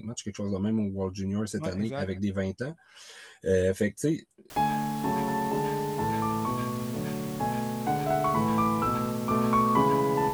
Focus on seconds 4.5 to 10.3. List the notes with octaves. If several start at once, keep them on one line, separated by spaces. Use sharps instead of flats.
D3 A3 G#5
C#3 F#3 A3 A5
A5
D3 G#3 A5
A2 E3 A3 A5
D6
B2 A3 C#6
D3 F#3 A3
B2 A3 G#5
D3 G#3 F#5
E5
F#5
C#6
A2 E3 A3 B5
D6
B2 A3 E6
B2 A3 D6
C#6
C#3 E3 G#3 B5
A5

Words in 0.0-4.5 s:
matchs, quelque chose de même au World Junior cette année avec des 20 ans. Euh, fait que, tu sais,